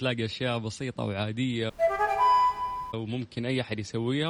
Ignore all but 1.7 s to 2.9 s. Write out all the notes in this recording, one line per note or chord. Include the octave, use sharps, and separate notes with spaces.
E5
G4
G#4
G5
B5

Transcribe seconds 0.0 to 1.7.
تلاقي أشياء بسيطة وعادية